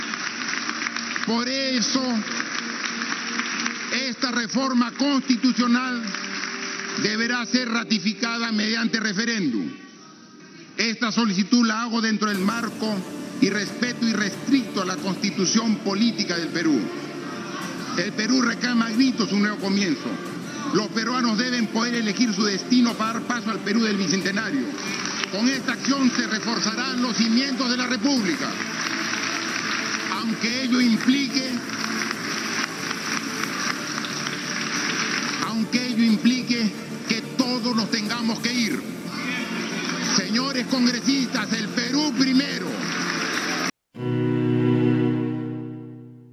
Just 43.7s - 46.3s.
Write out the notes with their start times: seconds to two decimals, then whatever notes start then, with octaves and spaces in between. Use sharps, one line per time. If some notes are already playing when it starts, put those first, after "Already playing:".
43.96 B2 D#3